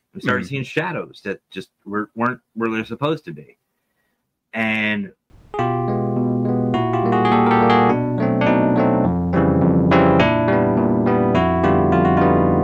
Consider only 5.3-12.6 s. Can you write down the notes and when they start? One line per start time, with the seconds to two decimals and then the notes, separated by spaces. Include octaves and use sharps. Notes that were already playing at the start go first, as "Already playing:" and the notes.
5.54 G#4
5.59 B2 F4 G4
5.88 G#3 B3
6.17 B2
6.45 G#3 B3
6.74 A#2 E4 F#4
6.93 F4 G4
7.03 G3 A#3
7.12 F#4 G#4
7.25 G#4
7.32 A#2 G4 A4
7.46 A#4
7.51 G4 A4
7.60 G3 A#3
7.70 F#4 G#4
7.89 B2 D4
8.18 F#3 A3 C4
8.41 D4
8.46 B2 D#4
8.76 F#3 A3 C4
9.04 F2
9.33 C#3 E3 G3 C4
9.62 F2
9.91 C#3 E3 G3 C4
10.20 A#2 D4 E4
10.48 G3 B3
10.77 A#2
11.06 G3 B3
11.35 F2 E4 F#4
11.64 D3 G3 B3 F4 G4
11.92 F2 F4
12.05 F#4
12.17 D3 G3 B3 D#4 F4